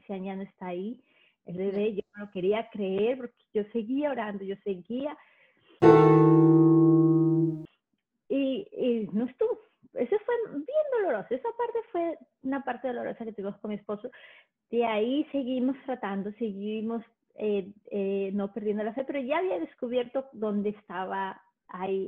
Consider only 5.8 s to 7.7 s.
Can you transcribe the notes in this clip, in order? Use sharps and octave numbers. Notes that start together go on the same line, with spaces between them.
D#3 E4 F#4 A4